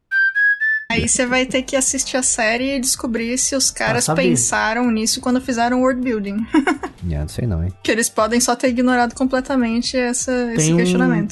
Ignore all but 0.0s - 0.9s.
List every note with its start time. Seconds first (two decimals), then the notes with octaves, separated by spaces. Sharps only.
0.11 G6
0.35 G#6
0.60 A6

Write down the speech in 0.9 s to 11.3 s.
Aí você vai ter que assistir a série e descobrir se os caras pensaram nisso quando fizeram o world building. É, não sei não, hein? que eles podem só ter ignorado completamente essa, esse Tem um, questionamento.